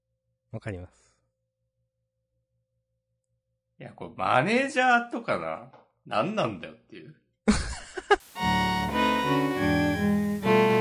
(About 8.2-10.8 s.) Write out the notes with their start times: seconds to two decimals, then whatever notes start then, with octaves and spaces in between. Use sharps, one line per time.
8.38 D2 A2 F#3 F#5 A#5 C#6
8.92 A3 C4 D#4 B4 A#5
9.26 D3 C#4 F#4
9.59 E2 G#2 D4 G5 G#6
9.98 G#3
10.41 B2 G3 A3 F4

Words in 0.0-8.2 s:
わかります。いや、これマネージャーとかな、何なんだよっていう。